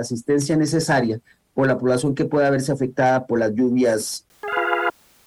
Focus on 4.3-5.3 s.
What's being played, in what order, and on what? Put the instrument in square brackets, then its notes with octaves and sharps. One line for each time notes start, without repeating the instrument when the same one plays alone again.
[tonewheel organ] G#4
F5
B4
F4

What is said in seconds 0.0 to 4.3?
asistencia necesaria por la población que pueda verse afectada por las lluvias